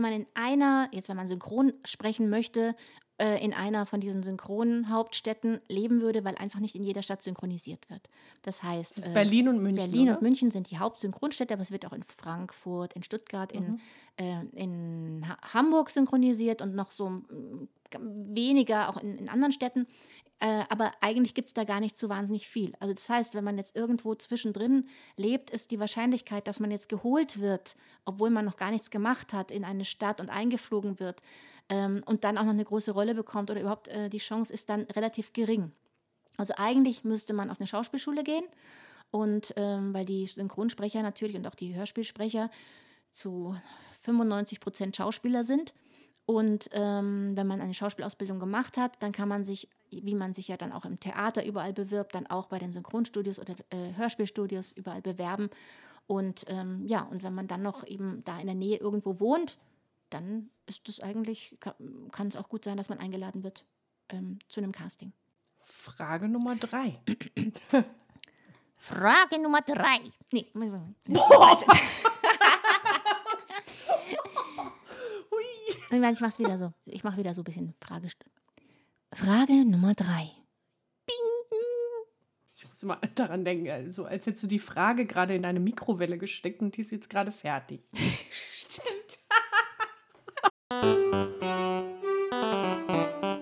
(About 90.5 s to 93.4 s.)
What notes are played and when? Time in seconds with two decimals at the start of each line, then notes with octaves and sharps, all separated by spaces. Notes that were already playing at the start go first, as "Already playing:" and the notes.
90.71 B3
90.82 A2 A3 G4
91.12 G2 G3
91.42 F#3 F#4
92.03 G4
92.32 B3
92.42 A3
92.52 G3
92.63 F#3 E4
92.89 F#3
92.93 E3 D4
93.23 G3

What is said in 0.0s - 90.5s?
man in einer, jetzt wenn man synchron sprechen möchte, äh, in einer von diesen synchronen Hauptstädten leben würde, weil einfach nicht in jeder Stadt synchronisiert wird. Das heißt, Das äh, Berlin und München. Berlin oder? und München sind die Hauptsynchronstädte, aber es wird auch in Frankfurt, in Stuttgart, in, äh, in ha Hamburg synchronisiert und noch so mm, weniger auch in, in anderen Städten. Äh, aber eigentlich gibt es da gar nicht so wahnsinnig viel. Also das heißt, wenn man jetzt irgendwo zwischendrin lebt, ist die Wahrscheinlichkeit, dass man jetzt geholt wird, obwohl man noch gar nichts gemacht hat, in eine Stadt und eingeflogen wird ähm, und dann auch noch eine große Rolle bekommt oder überhaupt äh, die Chance ist dann relativ gering. Also eigentlich müsste man auf eine Schauspielschule gehen und ähm, weil die Synchronsprecher natürlich und auch die Hörspielsprecher zu 95 Prozent Schauspieler sind. Und ähm, wenn man eine Schauspielausbildung gemacht hat, dann kann man sich, wie man sich ja dann auch im Theater überall bewirbt, dann auch bei den Synchronstudios oder äh, Hörspielstudios überall bewerben. Und ähm, ja, und wenn man dann noch eben da in der Nähe irgendwo wohnt, dann ist es eigentlich, kann, es auch gut sein, dass man eingeladen wird ähm, zu einem Casting. Frage Nummer 3. Frage Nummer drei. Nee, Moment, Moment. Moment, ich mach's wieder so. Ich mache wieder so ein bisschen Frage. Frage Nummer drei. Ich muss immer daran denken, so als hättest du die Frage gerade in eine Mikrowelle gesteckt und die ist jetzt gerade fertig. Stimmt.